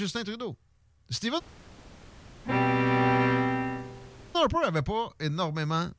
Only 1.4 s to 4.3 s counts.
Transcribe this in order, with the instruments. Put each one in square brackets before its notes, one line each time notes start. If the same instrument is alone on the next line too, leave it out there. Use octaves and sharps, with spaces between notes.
[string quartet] B2 G3 [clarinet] C4